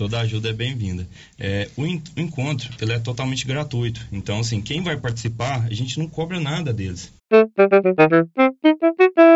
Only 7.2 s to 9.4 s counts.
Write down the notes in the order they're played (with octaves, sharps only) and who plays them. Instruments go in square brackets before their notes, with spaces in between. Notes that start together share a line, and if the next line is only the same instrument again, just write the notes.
[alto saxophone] A3
G3
G3
F#3
D#3
E3
C4
D#4
E4
F#4
E4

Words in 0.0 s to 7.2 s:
toda ajuda é bem-vinda. É, o, o encontro ele é totalmente gratuito. Então, assim, quem vai participar, a gente não cobra nada deles.